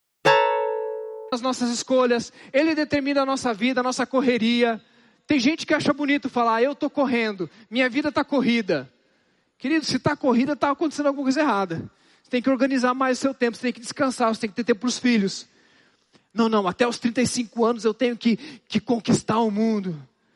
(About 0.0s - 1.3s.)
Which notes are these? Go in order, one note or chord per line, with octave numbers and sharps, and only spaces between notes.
A4 B4 C#5 A5 A#5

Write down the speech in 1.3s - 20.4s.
as nossas escolhas, ele determina a nossa vida, a nossa correria. Tem gente que acha bonito falar, eu estou correndo, minha vida está corrida. Querido, se está corrida, está acontecendo alguma coisa errada. Você tem que organizar mais o seu tempo, você tem que descansar, você tem que ter tempo para os filhos. Não, não, até os 35 anos eu tenho que, que conquistar o mundo.